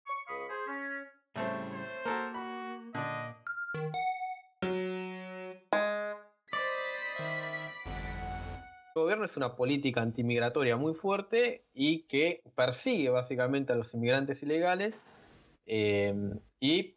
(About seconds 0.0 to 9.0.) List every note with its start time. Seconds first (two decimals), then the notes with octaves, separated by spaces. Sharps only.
0.07 C#6
0.27 C#2 F5 B5 C#6 D#6
0.50 G#4 C5
0.67 C#4
1.36 A1 A2 C#3 G3 A3 C4
1.74 C5
2.05 A#3 F#4 A4 A#4
2.34 F#4 B5
2.95 A#2 D3 D5 D#5
3.47 F6
3.74 D#3
3.94 F#5
4.62 F#3
5.73 G#3
6.53 C5 D5 D#5 B5 B6
7.16 D#3 E5
7.85 G1 C2 F2 F#5